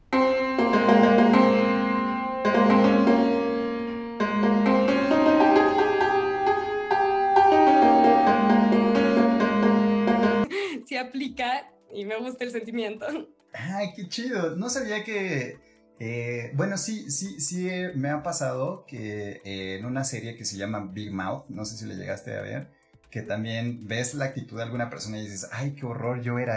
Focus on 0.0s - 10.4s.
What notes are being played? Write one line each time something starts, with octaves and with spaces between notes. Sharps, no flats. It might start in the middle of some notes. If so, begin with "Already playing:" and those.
C4
A#3
G#3
A#3
G#3
A#3
C4
G#3
A#3
C4
C#4
A#3
G#3
A#3
C4
C#4
D#4
D#4
G4
G#4
G4
G4
G#4
G4
G4
D#4
C#4
A#3
A#3
G#3
A#3
A#3
C#4
A#3
G#3
A#3
A#3
G#3